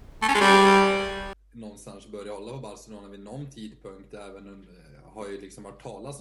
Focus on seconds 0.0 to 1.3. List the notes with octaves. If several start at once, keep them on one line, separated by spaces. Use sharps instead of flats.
A3
C#4
G#3
G3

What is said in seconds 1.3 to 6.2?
någonstans började hålla på Barcelona vid någon tidpunkt, även eh, har ju liksom hört talas